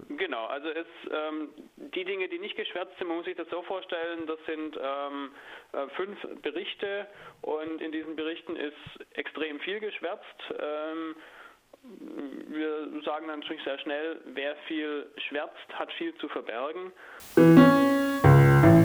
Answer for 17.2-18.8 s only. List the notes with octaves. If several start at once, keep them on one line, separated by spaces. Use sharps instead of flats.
E3
C#4
C#2
A1